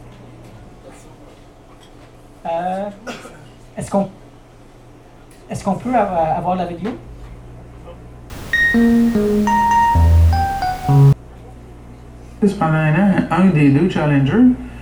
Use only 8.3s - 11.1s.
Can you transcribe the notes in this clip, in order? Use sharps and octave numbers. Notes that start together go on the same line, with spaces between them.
A#6
A#3
G#3
A#5
A#5
E2
G5
F#5
C#3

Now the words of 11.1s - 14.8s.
Pendant un an, un des deux challengers